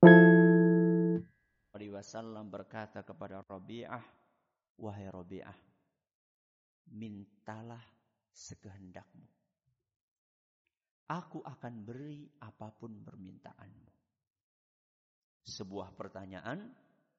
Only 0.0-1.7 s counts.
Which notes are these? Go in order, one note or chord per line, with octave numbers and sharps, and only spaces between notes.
F3 E4 A4 G#6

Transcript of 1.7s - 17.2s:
Alaihi Wasallam berkata kepada Rabi'ah, wahai Rabi'ah, mintalah sekehendakmu aku akan beri apa pun permintaanmu. Sebuah pertanyaan